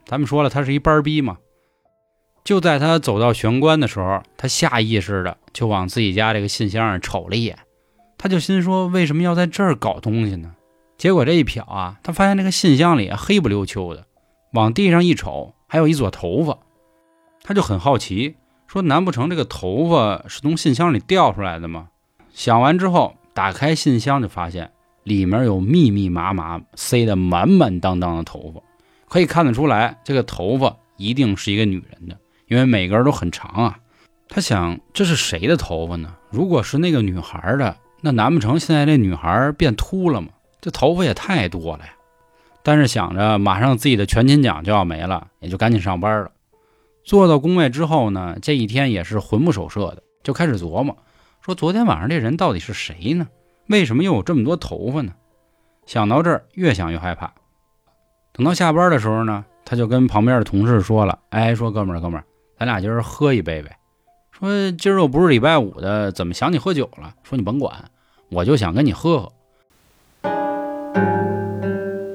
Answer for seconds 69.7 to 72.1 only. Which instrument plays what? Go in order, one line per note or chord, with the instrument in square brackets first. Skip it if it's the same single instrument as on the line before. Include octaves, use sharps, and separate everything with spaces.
[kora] D4 E4 G#4 D#5
G#2 F3 G3 G5
G3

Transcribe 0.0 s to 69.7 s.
咱们说了，他是一班逼嘛。就在他走到玄关的时候，他下意识的就往自己家这个信箱上瞅了一眼，他就心说：为什么要在这儿搞东西呢？结果这一瞟啊，他发现这个信箱里黑不溜秋的，往地上一瞅，还有一撮头发，他就很好奇，说：难不成这个头发是从信箱里掉出来的吗？想完之后，打开信箱就发现。里面有密密麻麻塞得满满当当的头发，可以看得出来，这个头发一定是一个女人的，因为每根都很长啊。他想，这是谁的头发呢？如果是那个女孩的，那难不成现在这女孩变秃了吗？这头发也太多了呀！但是想着马上自己的全勤奖就要没了，也就赶紧上班了。坐到工位之后呢，这一天也是魂不守舍的，就开始琢磨，说昨天晚上这人到底是谁呢？为什么又有这么多头发呢？想到这儿，越想越害怕。等到下班的时候呢，他就跟旁边的同事说了：“哎，说哥们儿，哥们儿，咱俩今儿喝一杯呗。说今儿又不是礼拜五的，怎么想起喝酒了？说你甭管，我就想跟你喝喝。